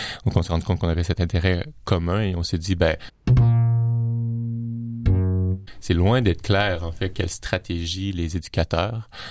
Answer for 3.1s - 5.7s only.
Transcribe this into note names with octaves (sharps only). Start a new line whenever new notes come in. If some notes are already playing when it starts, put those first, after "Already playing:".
B2
A#2
F#2